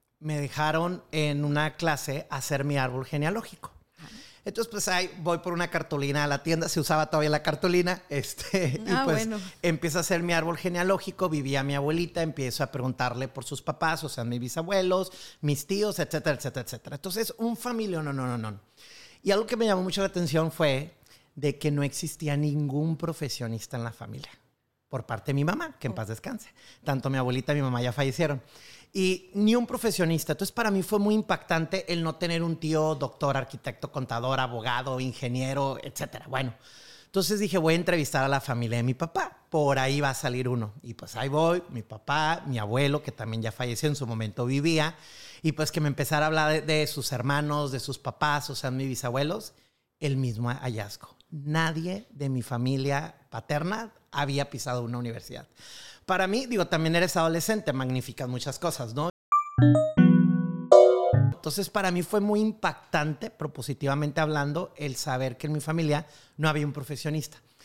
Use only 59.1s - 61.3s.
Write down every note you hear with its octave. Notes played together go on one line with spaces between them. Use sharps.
D6
B2 D4
D#5
E3 F#3 B3
F#4 B4 C5 D5 D#5 F5
A2 C#3